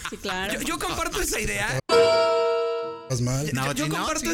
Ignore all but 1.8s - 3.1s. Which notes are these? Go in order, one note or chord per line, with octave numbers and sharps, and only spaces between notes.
E4 A#4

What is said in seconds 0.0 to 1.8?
Sí, claro. Yo, yo comparto esa idea.